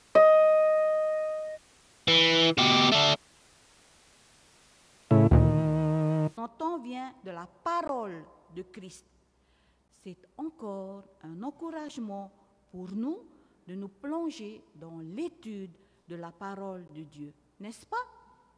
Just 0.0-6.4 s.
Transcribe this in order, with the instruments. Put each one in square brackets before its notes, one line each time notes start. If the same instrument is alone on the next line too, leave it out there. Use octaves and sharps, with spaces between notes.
[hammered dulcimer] D#5
[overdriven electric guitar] E3
B2 G4
A3 D4
[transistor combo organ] A2 C#3 E4
[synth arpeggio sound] D2 A#2 [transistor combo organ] D#3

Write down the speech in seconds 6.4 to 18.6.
entend vient de la parole de Christ. C'est encore un encouragement pour nous de nous plonger dans l'étude de la parole de Dieu, n'est-ce pas?